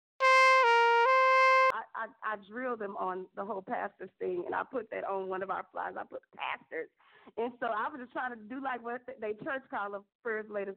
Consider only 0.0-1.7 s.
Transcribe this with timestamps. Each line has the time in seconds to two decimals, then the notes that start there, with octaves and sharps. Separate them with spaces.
0.22 C5
0.64 A#4
1.06 C5